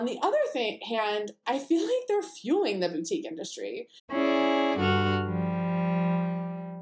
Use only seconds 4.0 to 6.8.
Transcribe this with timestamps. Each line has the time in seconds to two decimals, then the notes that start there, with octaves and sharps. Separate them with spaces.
4.11 C#4 E4 G#4 D5
4.79 G2 D3 F#4 F6
5.25 F3 G3